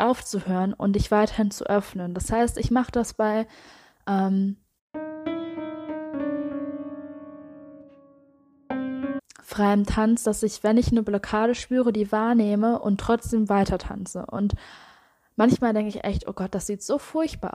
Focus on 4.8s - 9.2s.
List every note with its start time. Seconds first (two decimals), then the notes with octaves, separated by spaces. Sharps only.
4.94 D#4
5.26 E4
5.57 D#4
5.89 D#4
6.13 C#4
6.20 D4
6.51 C#4
8.70 C4
9.03 C#4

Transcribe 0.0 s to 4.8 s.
aufzuhören und dich weiterhin zu öffnen. Das heißt, ich mache das bei ähm,